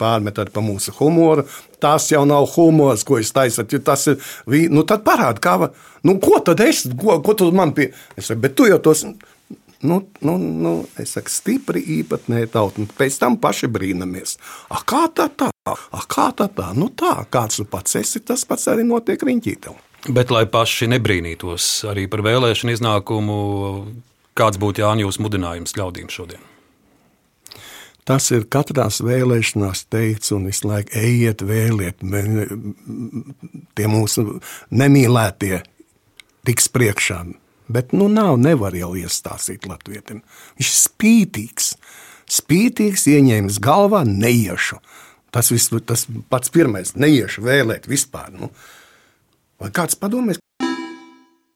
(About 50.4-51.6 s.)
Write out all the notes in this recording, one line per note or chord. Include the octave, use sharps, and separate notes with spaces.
C4 E4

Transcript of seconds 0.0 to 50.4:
pārmet par mūsu humoru. Tas jau nav humors, ko es taisu. Tas ir. Nu, tad parādi, kā. Nu, ko tad es, ko, ko tu man pie. Es saku, bet tu jau tos. Nu, nu, nu, es saku, stipri īpatnēji tauta. Pēc tam paši brīnamies. A, kā tā tā? A, kā tā tā? Nu tā, kāds tu pats esi, tas pats arī notiek riņķītev. Bet, lai paši nebrīnītos arī par vēlēšanu iznākumu, kāds būtu Jānis mudinājums ļaudīm šodien? Tas ir katrā vēlēšanās teikts, un visu laiku ejiet, vēliet, tie mūsu nemīlētie tiks priekšā. Bet nu nav, nevar jau iestāstīt latvietim. Viņš ir spītīgs, spītīgs, ieņēmis galvā, neiešu. Tas, vis, tas pats pirmais, neiešu vēlēt vispār. Nu. Vai kāds padomās,